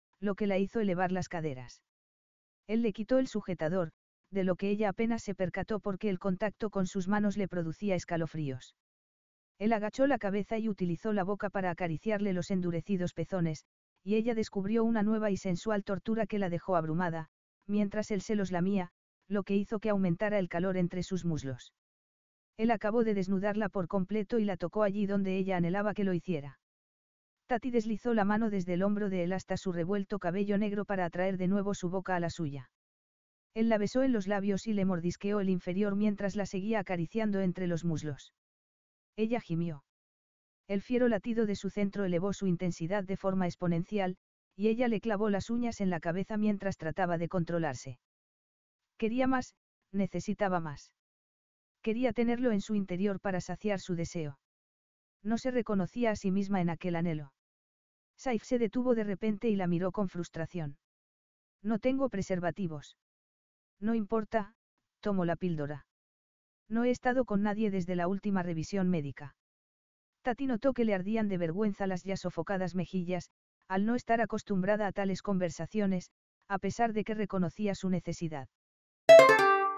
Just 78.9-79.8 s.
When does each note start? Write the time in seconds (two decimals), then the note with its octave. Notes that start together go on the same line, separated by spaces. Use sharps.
79.09 E5
79.19 C5
79.29 A4
79.39 G4